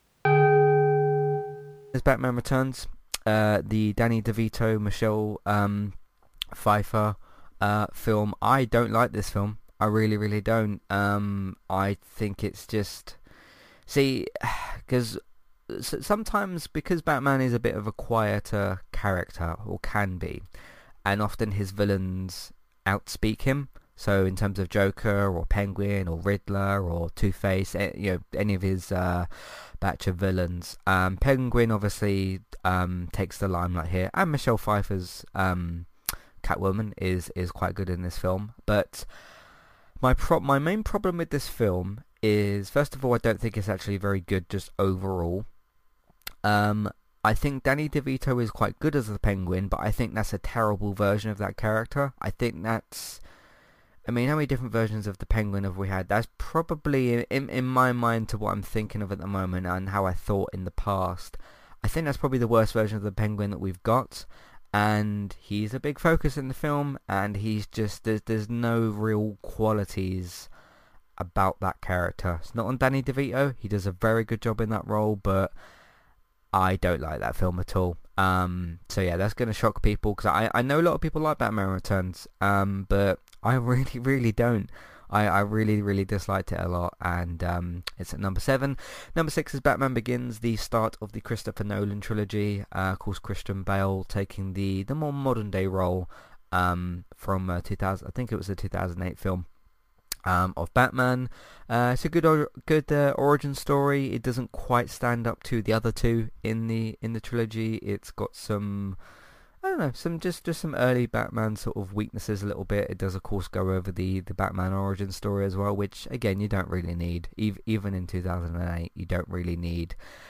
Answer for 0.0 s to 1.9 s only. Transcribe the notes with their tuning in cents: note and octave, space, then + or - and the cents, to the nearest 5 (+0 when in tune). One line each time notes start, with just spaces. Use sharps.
D3 +0 G#4 +0 G5 -20